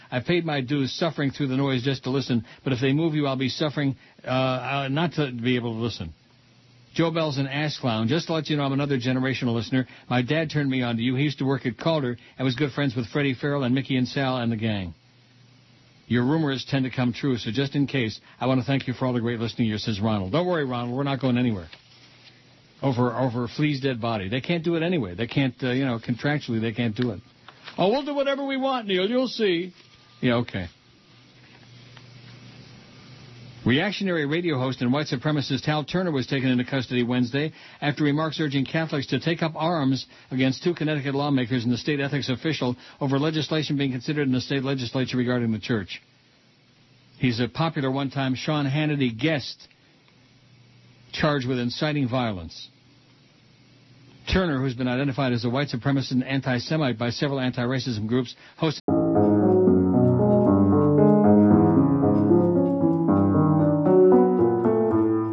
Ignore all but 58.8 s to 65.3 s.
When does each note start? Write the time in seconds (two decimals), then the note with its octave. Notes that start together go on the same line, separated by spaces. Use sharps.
58.88 A1
59.15 G#2
59.41 F#3
59.67 F#2
59.94 B2
60.19 G#3
60.46 G2
60.72 D3
60.98 G#3
61.24 G#2
61.51 E2
61.76 C#3
62.02 G#2
62.29 F3
62.55 C#4
62.81 E3
63.08 G2
63.34 D#3
63.59 D4
63.85 F#3
64.12 B3
64.39 A#2
64.65 A3
64.91 A2